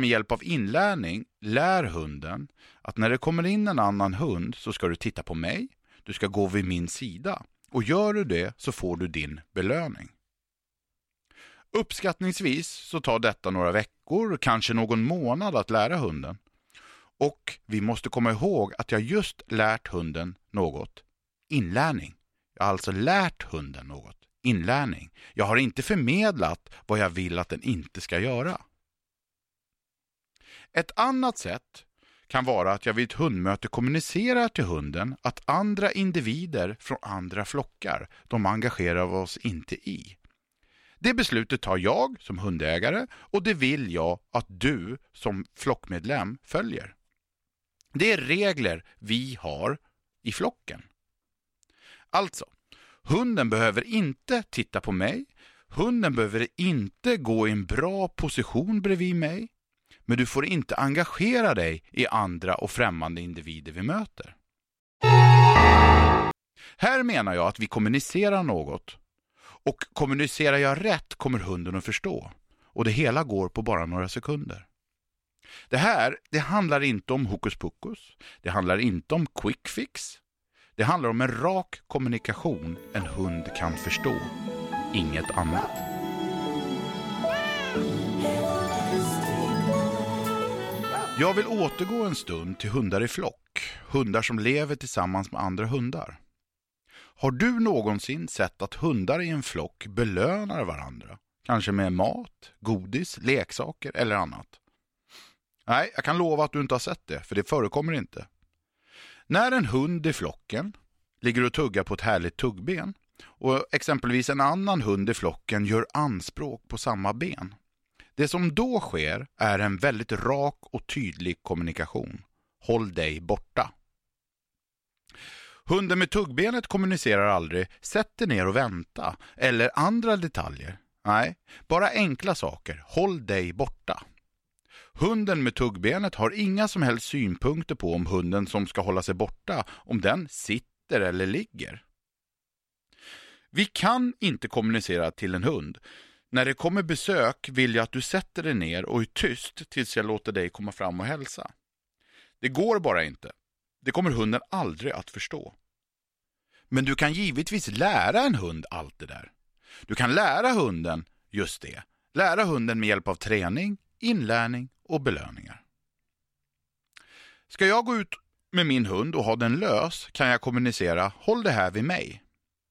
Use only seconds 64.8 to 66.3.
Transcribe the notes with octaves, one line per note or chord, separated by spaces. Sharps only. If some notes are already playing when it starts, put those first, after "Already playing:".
B2 F#4 G#4 A4 A#5
G#1 D#2 D6 B6